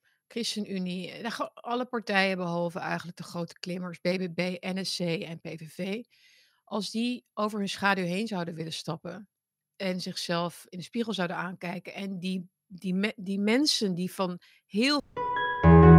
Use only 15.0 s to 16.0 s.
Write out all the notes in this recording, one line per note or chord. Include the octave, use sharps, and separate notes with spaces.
B4
G#6
E2
F#4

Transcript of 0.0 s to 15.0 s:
ChristenUnie, alle partijen behalve eigenlijk de grote klimmers, BBB, NSC en PVV. Als die over hun schaduw heen zouden willen stappen en zichzelf in de spiegel zouden aankijken en die, die, die mensen die van heel